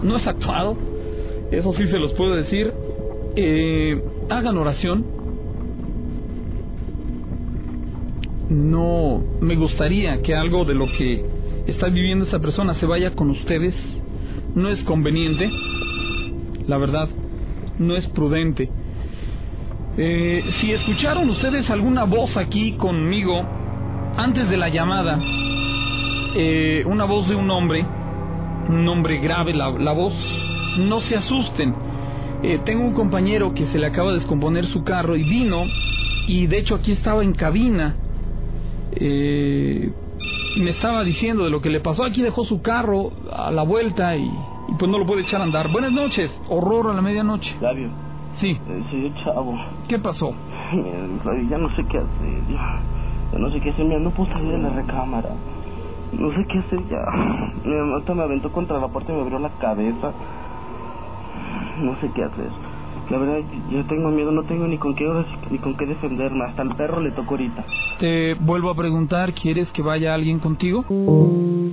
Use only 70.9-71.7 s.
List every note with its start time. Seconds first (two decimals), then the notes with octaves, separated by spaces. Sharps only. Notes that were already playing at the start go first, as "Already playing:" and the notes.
Already playing: G3
71.08 D#3
71.20 F3